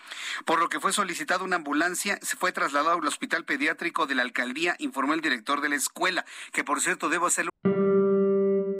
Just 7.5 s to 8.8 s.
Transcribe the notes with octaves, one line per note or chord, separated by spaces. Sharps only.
G3